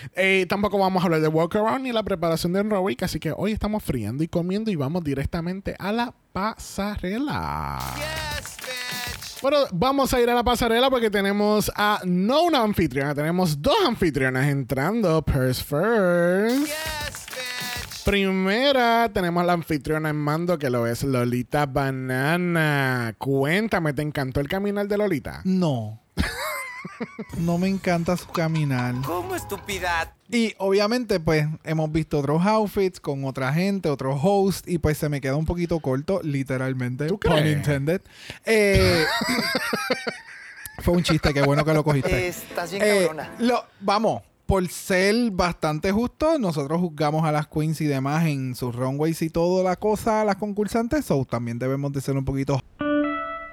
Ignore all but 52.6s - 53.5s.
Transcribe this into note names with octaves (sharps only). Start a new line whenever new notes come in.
D4
E5